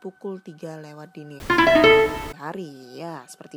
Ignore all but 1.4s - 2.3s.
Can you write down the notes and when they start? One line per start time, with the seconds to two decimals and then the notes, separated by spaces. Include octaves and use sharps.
1.50 F4
1.58 E4
1.67 E5
1.75 D#4
1.84 A4